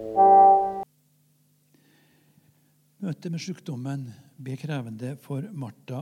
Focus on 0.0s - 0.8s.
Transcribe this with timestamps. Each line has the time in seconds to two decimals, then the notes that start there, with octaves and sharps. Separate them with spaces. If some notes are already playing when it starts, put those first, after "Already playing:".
Already playing: A2
0.17 G3 G4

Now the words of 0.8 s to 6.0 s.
Møtet med sykdommen ble krevende for Martha